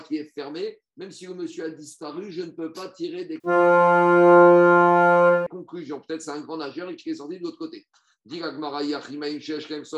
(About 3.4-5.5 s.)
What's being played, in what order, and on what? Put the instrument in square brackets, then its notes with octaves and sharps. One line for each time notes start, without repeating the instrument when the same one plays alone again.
[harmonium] F3 F4